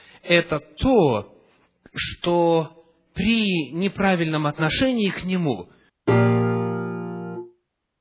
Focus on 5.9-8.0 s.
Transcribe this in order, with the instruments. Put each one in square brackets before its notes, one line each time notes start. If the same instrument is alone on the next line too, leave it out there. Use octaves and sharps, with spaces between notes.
[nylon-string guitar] A#2 F3 A#3 G4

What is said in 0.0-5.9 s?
это то, что при неправильном отношении к нему